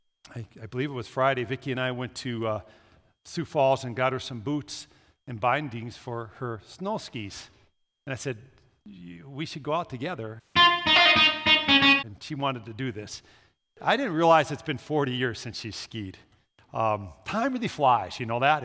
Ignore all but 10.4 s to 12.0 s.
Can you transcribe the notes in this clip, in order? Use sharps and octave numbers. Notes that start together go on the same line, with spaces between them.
F4
D#4
F4
D#4
D#4
D#4
C#4
C#4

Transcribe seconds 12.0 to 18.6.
And she wanted to do this. I didn't realize it's been 40 years since she skied. Um, time really flies, you know that?